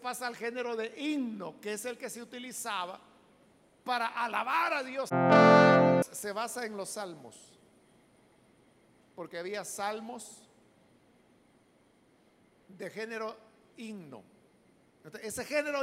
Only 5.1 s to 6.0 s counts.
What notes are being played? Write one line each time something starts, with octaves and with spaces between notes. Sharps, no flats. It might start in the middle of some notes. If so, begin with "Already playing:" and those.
Already playing: C3 F3
A3 D4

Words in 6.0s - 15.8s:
Se basa en los salmos. Porque había salmos de género himno. ese género